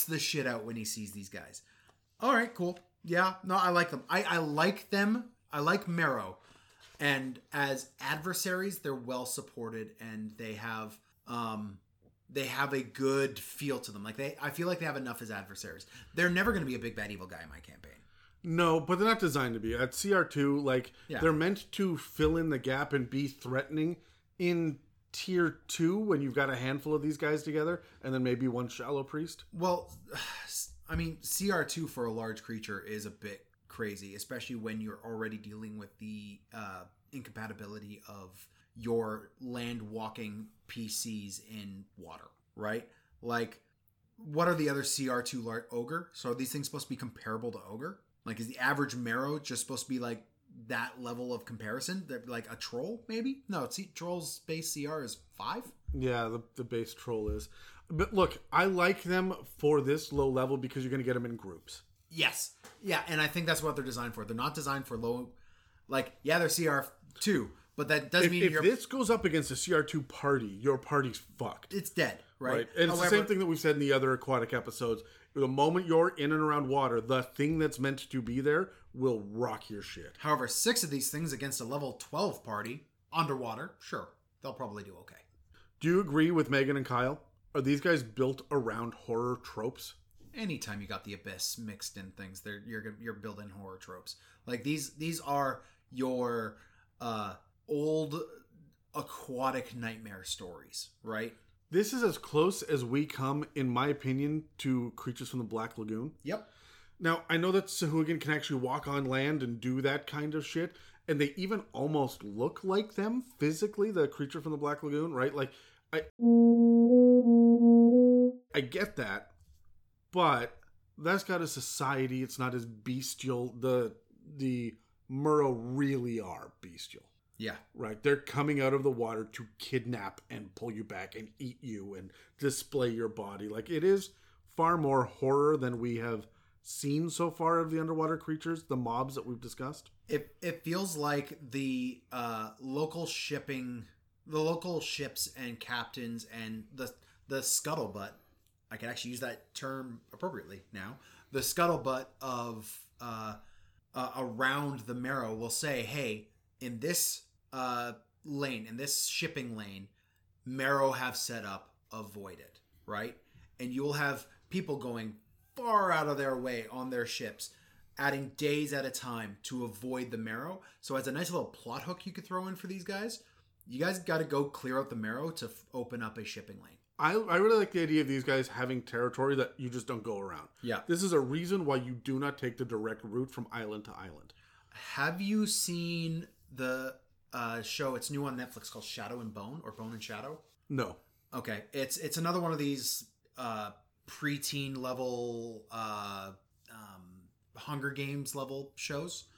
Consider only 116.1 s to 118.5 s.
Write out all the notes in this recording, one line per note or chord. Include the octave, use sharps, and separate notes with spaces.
A#3
A#3
B3
A#3
A#3
B3